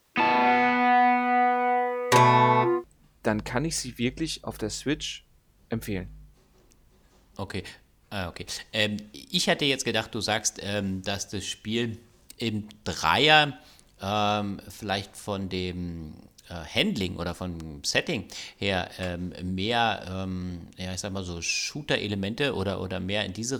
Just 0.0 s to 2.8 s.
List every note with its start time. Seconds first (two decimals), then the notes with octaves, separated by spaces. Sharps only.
0.17 B3 E4 A5
0.43 F#5
2.12 B2 A3
2.62 F4